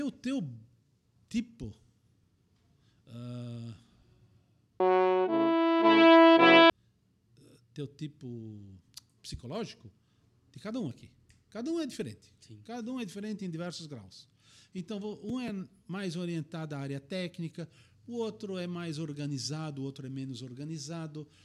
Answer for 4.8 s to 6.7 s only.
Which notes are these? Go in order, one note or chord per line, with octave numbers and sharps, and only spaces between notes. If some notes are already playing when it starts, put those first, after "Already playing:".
Already playing: F#3 F#4
C#3 A3 E4
C#3 A3 E4
C#3 F#3 B3 E4